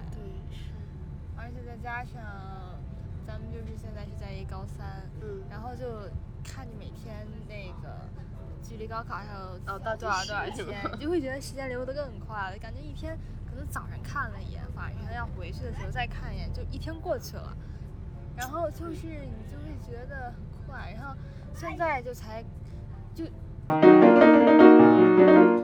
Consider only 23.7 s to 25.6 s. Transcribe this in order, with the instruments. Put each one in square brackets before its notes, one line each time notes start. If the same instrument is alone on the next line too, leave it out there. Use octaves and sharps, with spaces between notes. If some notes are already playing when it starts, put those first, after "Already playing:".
Already playing: [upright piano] D#3
F#3 D#4 F#4
A#3 D4 F4
D4
A#3 D#4
D4
A#3
D#4
A#3 D#4 F#4
A#2
F#3
F#3 D4
D#4
A#3 D4 F4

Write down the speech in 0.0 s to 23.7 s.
对，是。而且再加上咱们就是现在是在一高三，嗯，然后就看着每天那个距离高考还有哦到多少多少 天，你就会觉得时间流得更快了。感觉一天可能早上看了一眼，晚上要回去的时候再看一眼，就一天过去了。然后就是你就会觉得很快，然后现在就才就